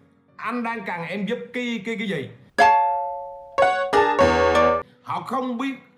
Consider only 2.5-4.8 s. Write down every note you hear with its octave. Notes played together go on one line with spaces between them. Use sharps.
C#5 F5 A5
C#5 F#5
D4 G#4 A#4 A5
E2 C#5
D5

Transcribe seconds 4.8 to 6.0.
Họ không biết